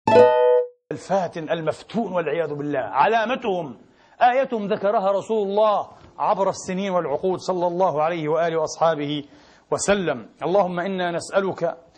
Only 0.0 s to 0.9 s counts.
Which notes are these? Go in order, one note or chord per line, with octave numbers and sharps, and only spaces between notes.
B4 D#5 E5 A5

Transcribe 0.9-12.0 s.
الفاتن المفتون والعياذ بالله. علامتهم آيتهم ذكرها رسول الله عبر السنين والعقود صلى الله عليه وآله وأصحابه وسلم. اللهم إنا نسألك